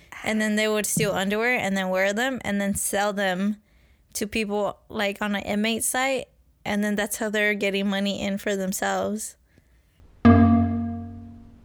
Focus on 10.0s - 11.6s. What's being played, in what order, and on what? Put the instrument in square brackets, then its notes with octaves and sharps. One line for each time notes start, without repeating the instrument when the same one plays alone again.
[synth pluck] F#2 A#3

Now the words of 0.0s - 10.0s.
and then they would steal underwear and then wear them and then sell them to people like on an inmate site, and then that's how they're getting money in for themselves.